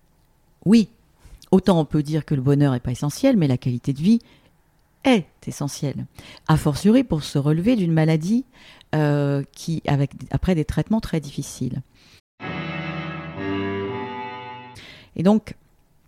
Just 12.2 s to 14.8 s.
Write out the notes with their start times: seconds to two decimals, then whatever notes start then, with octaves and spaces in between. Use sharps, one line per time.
12.40 E2 D#3 F#3
13.34 G2 A#3
13.88 B2